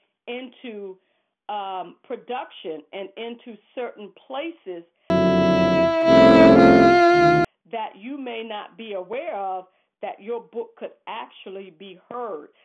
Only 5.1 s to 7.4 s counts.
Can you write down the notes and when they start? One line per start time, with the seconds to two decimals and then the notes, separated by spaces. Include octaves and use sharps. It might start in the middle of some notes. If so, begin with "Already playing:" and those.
Already playing: F#1 F2 D3 F#3 E4
6.05 C2 C3 F3 A3 C#4 E4
6.58 F4
7.11 D2 C3 D#3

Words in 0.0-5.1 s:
into um, production and into certain places